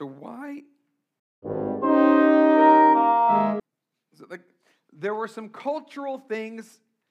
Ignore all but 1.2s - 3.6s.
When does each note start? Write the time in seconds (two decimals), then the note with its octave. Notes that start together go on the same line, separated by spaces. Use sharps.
1.43 G#1 G2
1.82 C#4 D#4 G4 C5
2.57 A#4
2.95 A#3
3.28 D#2 G#3 E5